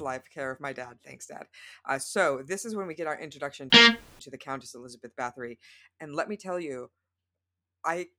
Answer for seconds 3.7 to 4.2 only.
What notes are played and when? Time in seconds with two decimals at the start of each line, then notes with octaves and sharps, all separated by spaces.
3.74 A#3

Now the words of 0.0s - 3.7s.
life care of my dad. Thanks, Dad. Uh, so this is when we get our introduction